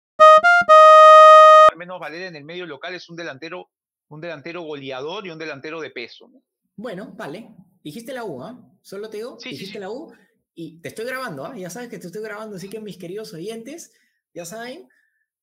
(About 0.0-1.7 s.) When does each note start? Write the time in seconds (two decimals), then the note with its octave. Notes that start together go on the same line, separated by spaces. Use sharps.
0.20 D#5
0.44 F5
0.69 D#5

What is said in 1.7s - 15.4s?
Al menos Valera en el medio local es un delantero, un delantero goleador y un delantero de peso, ¿no? Bueno, vale. Dijiste la U, ¿ah? Solo te digo, dijiste la U y te estoy grabando, ¿ah? Ya sabes que te estoy grabando, así que mis queridos oyentes, ya saben,